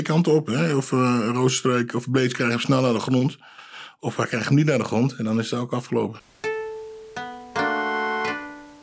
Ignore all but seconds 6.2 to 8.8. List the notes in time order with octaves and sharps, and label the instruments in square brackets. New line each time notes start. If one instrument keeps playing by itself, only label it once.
[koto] A4
B3
[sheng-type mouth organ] A3 F#4 C6 [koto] A#3 D4
[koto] D4 B4